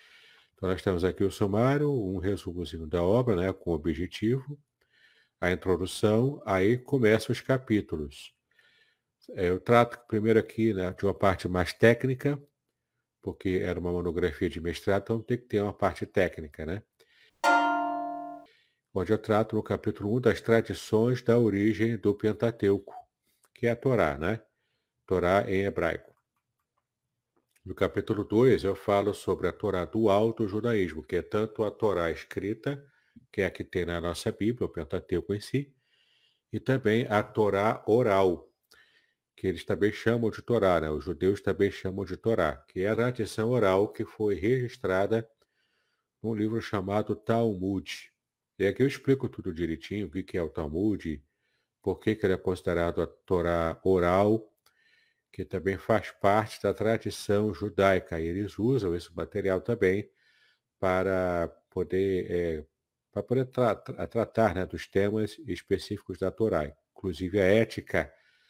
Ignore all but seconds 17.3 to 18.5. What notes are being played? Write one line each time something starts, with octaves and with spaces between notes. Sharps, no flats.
E3 D4 F4 A#5